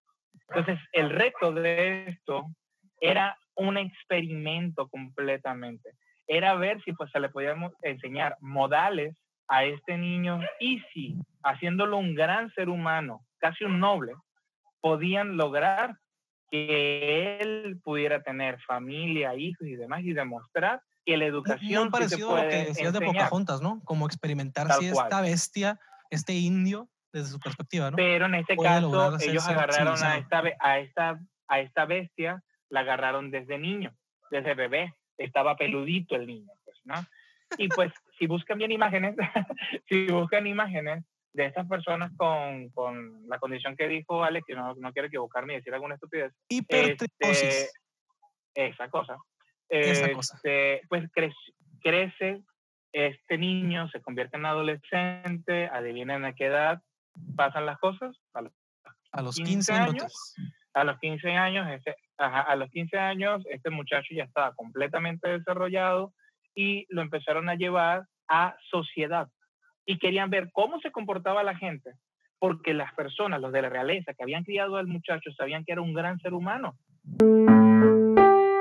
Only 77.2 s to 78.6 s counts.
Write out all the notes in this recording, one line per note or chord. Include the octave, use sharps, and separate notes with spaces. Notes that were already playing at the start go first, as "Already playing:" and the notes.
Already playing: A3
A2
A3
G4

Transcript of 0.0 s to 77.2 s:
Entonces, el reto de esto era un experimento completamente. Era ver si pues se le podíamos enseñar modales a este niño y si haciéndolo un gran ser humano, casi un noble, podían lograr que él pudiera tener familia, hijos y demás y demostrar que la educación muy parecido a lo que decías de Pocahontas, ¿no? Como experimentar si esta bestia, este indio desde su perspectiva, ¿no? Pero en este caso ellos agarraron a esta, a esta a esta bestia la agarraron desde niño, desde bebé, estaba peludito el niño, pues, ¿no? Y pues si buscan bien imágenes, si buscan imágenes de estas personas con, con, la condición que dijo Alex, que no, no quiero equivocarme y decir alguna estupidez. Hipertricosis. Este, esa cosa. Esa cosa. Este, pues crece, crece, este niño se convierte en adolescente, adivinen a qué edad pasan las cosas. A los, 15, años. A los 15 años, este, a los 15 años, este muchacho ya estaba completamente desarrollado y lo empezaron a llevar a sociedad y querían ver cómo se comportaba la gente, porque las personas, los de la realeza que habían criado al muchacho, sabían que era un gran ser humano,